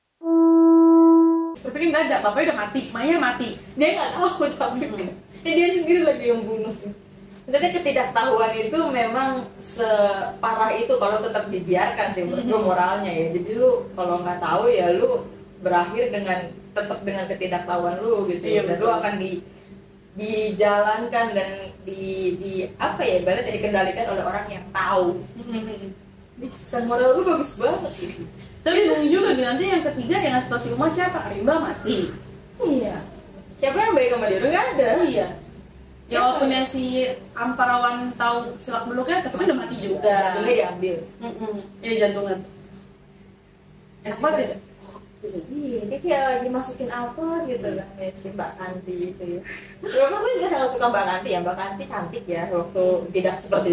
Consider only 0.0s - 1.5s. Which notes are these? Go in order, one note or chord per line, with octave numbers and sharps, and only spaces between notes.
E4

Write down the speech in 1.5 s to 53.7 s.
Tapi kan nggak ada, bapaknya udah mati, Maya mati. dia nggak tahu tapi Hmm. ya, dia sendiri lagi yang bunuh Maksudnya ketidaktahuan itu memang separah itu kalau tetap dibiarkan sih menurut gue Hmm. moralnya ya. Jadi lu kalau nggak tahu ya lu berakhir dengan tetap dengan ketidaktahuan lu gitu. Iya, dan lu akan di dijalankan dan di di apa ya ibaratnya dikendalikan oleh orang yang tahu. Ini Pesan moral gue bagus banget gitu. Tapi bingung juga nih, nanti yang ketiga yang ngasih tau si Uma siapa? Rimba mati. Iya. Siapa yang baik sama dia? Lu nggak ada. Iya. Ya walaupun yang si Amparawan tahu selak beluknya, tapi udah mati juga. Jantungnya diambil. Iya jantungan. Enak banget ya? Iya, dia kayak lagi masukin apa gitu kan ya, si Mbak Kanti itu ya. Terus gue juga sangat suka Mbak Kanti ya, Mbak Kanti cantik ya waktu tidak seperti